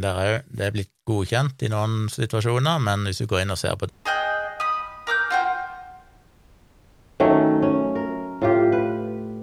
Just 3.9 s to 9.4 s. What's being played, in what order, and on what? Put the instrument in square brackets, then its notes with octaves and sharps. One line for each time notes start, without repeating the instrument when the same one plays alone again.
[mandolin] G#4 D#5 G5 F#6
B5 D#6
A#4 D6 F6 G6
F4 F#4 G5
[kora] D#3 F#3 A3 C#4
C#4
A#4
A2 F4 G4
B4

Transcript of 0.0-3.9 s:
Der òg. det er blitt godkjent i noen situasjoner, men hvis du går inn og ser på